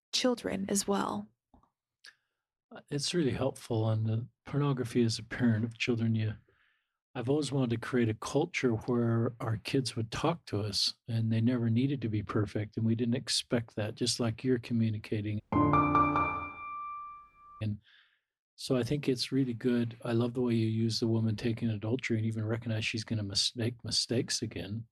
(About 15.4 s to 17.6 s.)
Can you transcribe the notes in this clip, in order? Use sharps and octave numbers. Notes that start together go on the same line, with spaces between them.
F2 D3 C6
D6
D6
D6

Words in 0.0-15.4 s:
children as well. Uh, it's really helpful, and the pornography as a parent of children, you I've always wanted to create a culture where our kids would talk to us and they never needed to be perfect and we didn't expect that, just like you're communicating.